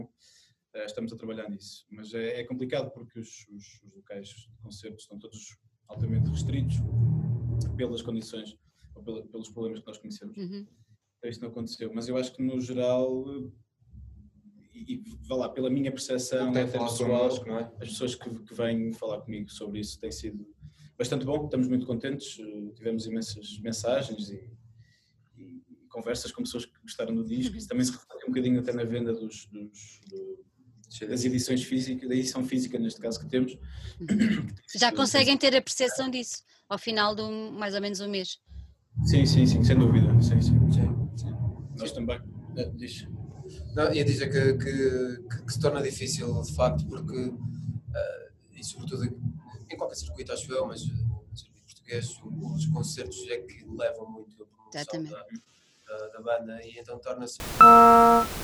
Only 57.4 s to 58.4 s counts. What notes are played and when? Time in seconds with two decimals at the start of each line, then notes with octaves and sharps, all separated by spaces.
57.61 A#3 E6